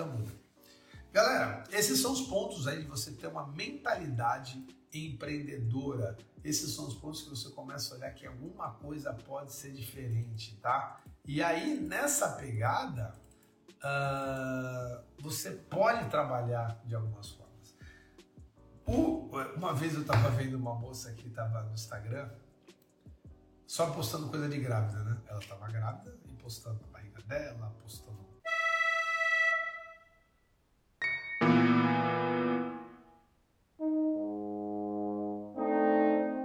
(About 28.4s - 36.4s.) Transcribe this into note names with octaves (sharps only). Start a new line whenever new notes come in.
E5
A#6 C#7
A#2 E3 B3
D#4
G#2
A3 C4 D4 D#4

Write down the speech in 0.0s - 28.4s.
muda. Galera, esses são os pontos aí de você ter uma mentalidade empreendedora. Esses são os pontos que você começa a olhar que alguma coisa pode ser diferente, tá? E aí, nessa pegada, uh, você pode trabalhar de algumas formas. uma vez eu estava vendo uma moça que estava no Instagram só postando coisa de grávida, né? Ela estava grávida e postando a barriga dela, postando